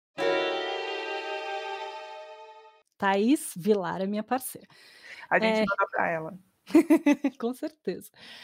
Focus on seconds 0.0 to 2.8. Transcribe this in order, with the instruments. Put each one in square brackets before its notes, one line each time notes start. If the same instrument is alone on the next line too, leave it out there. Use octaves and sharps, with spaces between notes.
[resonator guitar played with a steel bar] E4 F#4 A#4 [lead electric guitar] G4 [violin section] A4 D#5 [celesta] C#5 D7